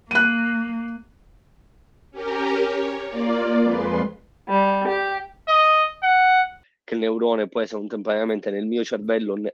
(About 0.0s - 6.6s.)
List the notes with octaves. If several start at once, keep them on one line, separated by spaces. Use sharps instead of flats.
A#3 F#6 D#7
C#4 G4 A#4
C#5
A#3 F4 D5
F2 G#3 B4 C6
G3
G4
D#5
F#5